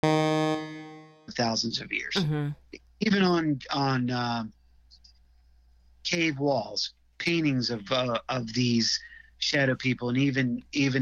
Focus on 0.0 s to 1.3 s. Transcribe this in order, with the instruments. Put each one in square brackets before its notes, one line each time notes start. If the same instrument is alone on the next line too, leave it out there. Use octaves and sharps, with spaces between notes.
[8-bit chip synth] D#3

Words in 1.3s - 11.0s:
thousands of years. Mhm. Even on on um cave walls, paintings of uh, of these shadow people, and even even